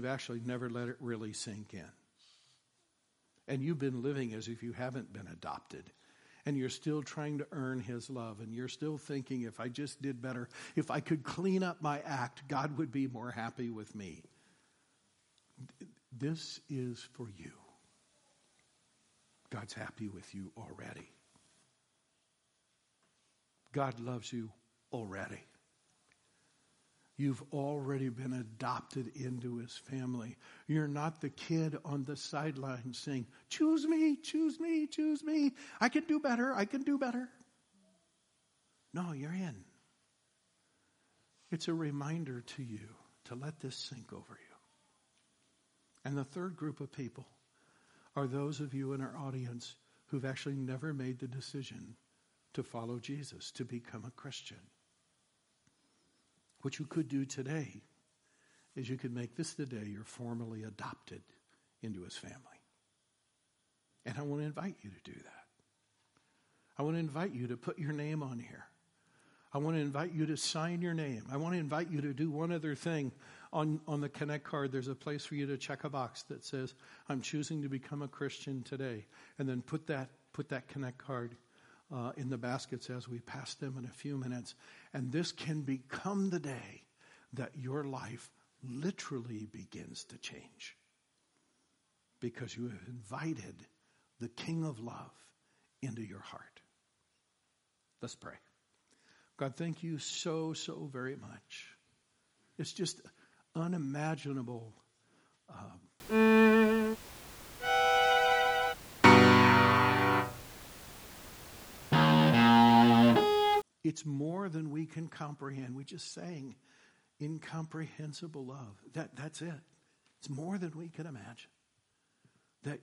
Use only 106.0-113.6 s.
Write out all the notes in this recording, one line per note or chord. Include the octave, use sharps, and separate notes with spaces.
A3
B4 E5 F#5 G5
G2 B2 A#5 C#7
D#2
A#2
G#4